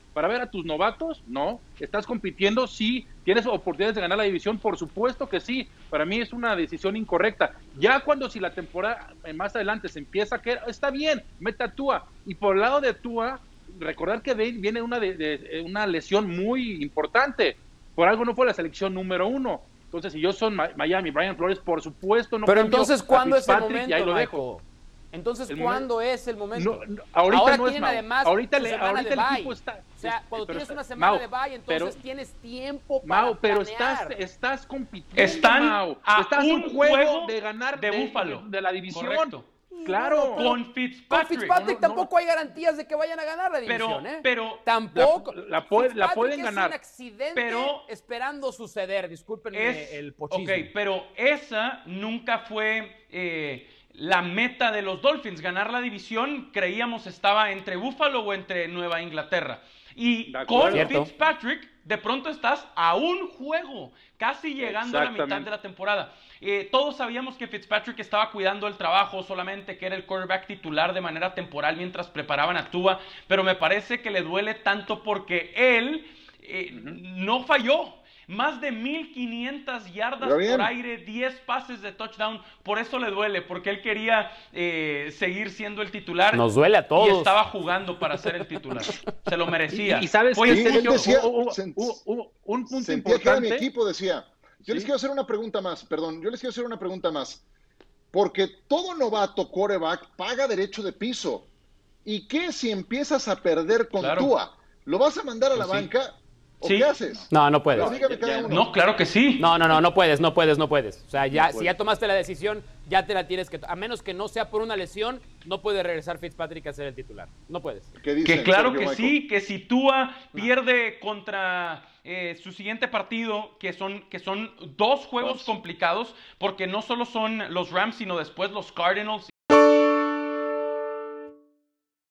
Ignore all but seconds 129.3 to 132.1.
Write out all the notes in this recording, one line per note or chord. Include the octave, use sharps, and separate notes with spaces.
D4 A4 D5 C#6